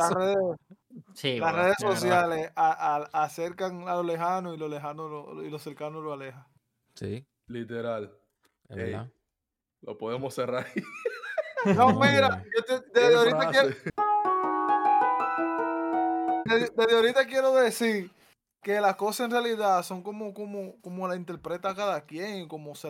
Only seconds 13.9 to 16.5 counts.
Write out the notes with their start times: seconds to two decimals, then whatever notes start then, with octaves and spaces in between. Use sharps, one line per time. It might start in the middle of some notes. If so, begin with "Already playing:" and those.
13.98 G#4
14.25 F#4
14.43 D#4
14.68 G#5
14.85 G5
15.01 B4
15.20 E6
15.38 E4
15.58 A#4
15.93 F#5
16.28 F#5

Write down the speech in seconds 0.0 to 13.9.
Las redes, Sí, las redes sociales a- a- acercan a lo lejano y lo lejano lo- y lo cercano lo aleja. Sí, Literal. es Ey, verdad. Lo podemos cerrar. No, mira, mira. yo te- Qué desde, ahorita quiero, frase.